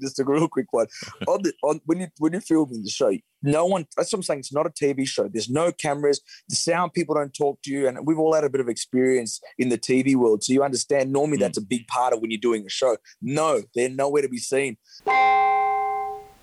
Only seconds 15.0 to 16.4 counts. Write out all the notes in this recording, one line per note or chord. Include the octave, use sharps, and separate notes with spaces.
G#4 G5 C6 C7